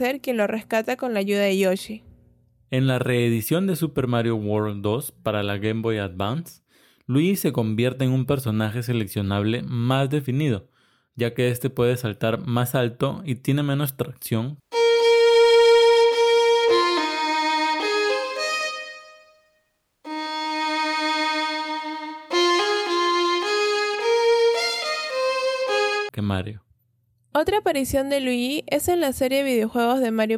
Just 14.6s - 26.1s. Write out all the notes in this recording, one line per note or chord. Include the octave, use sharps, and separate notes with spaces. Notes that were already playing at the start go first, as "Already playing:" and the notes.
A#4
A#4
A#4
F4
D#4
G#4
C5
D#5
D#4
F4
G#4
F4
G#4
A#4
F5
D#5
C5
G#4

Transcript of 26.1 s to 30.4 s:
que Mario. Otra aparición de Luigi es en la serie de videojuegos de Mario